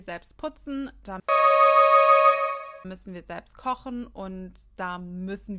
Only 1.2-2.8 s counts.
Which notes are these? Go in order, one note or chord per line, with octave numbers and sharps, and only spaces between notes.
C#5 D#5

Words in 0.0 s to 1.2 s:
selbst putzen, da